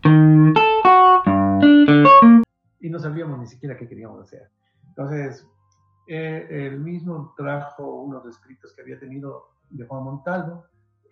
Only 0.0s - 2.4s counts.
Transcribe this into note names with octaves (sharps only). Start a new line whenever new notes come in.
D#3
A4
F#4
G2
D4
D3
C#5
A#3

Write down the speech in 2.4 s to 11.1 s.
Y no sabíamos ni siquiera qué queríamos hacer. Entonces, eh, él mismo trajo unos escritos que había tenido de Juan Montalvo,